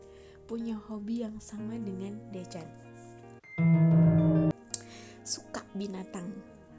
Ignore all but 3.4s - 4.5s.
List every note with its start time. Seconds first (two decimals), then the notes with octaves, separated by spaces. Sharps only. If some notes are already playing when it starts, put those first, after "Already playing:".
3.44 C7
3.58 E3
3.74 D#3
3.91 F#1
4.02 G#1
4.18 D5
4.35 G4